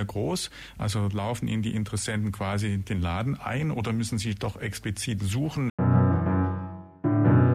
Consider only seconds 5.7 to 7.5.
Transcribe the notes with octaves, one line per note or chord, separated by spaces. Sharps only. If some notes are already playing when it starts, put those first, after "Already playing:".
F#2 B2
F#2
E2
F#2
A2 D3
F#2 B2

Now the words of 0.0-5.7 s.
groß. Also laufen Ihnen die Interessenten quasi den Laden ein oder müssen Sie doch explizit suchen,